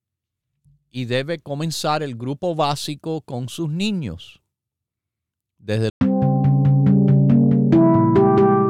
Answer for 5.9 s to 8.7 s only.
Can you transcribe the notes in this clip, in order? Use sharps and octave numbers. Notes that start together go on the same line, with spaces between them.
G3 C4
C#3
C#3
C#3
G3
C#3
A#3
G3
F3 E4
A#2
G#3 G4
G#3 G4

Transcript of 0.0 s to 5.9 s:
y debe comenzar el grupo básico con sus niños. Desde